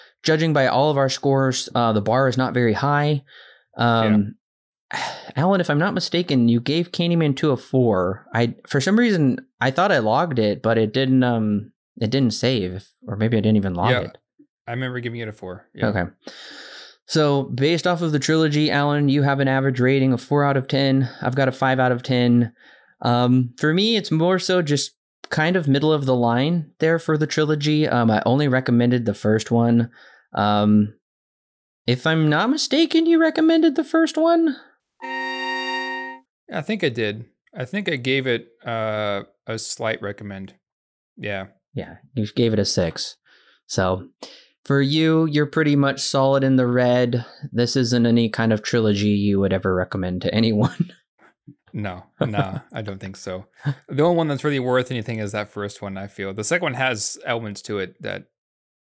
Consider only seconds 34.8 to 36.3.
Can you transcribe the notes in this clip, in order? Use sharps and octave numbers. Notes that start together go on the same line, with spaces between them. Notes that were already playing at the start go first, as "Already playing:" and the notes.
C4 F#4 A#5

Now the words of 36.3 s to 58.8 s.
I think I did. I think I gave it uh, a slight recommend. Yeah. Yeah, you gave it a six. So for you, you're pretty much solid in the red. This isn't any kind of trilogy you would ever recommend to anyone. No, no, I don't think so. The only one that's really worth anything is that first one, I feel. The second one has elements to it that,